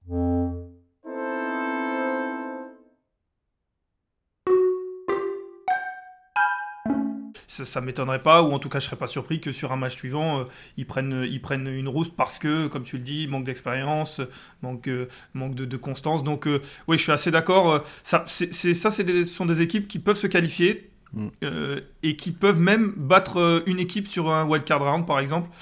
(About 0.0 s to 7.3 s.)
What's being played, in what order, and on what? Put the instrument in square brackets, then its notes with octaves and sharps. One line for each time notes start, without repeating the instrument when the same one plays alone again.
[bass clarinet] F2
[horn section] B3 C4 D#4 E4 A4 C5
[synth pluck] F#4
F4 G4
F#5 G6
G#5 B5 F6 G6
A3 C#4